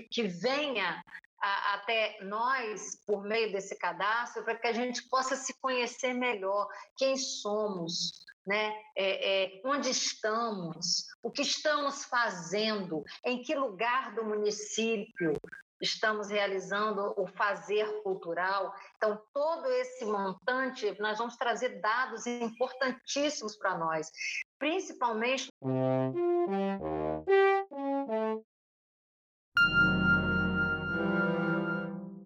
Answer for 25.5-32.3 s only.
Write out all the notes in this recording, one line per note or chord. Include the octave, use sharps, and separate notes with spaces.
C3
F4
G3
D#2
G4
C#4
A3
F1 D#3 F#3 F6
E3 F3 G3